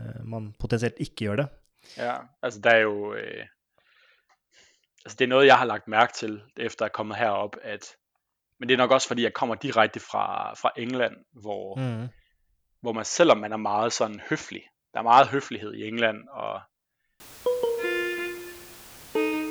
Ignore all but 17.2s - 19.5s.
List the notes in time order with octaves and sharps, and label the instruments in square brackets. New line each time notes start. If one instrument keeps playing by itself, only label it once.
[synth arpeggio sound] B4
A#4
[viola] F4
[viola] D#4 [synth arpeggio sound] A4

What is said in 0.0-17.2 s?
man potensielt ikke gjør det. Ja, altså det er jo altså det er noe jeg har lagt merke til, efter ha kommet herop, at, men det er nok også, fordi jeg kommer direkte fra, fra England, hvor, mm. hvor man, selvom man er meget sådan høflig, der er meget høflighed i England, og,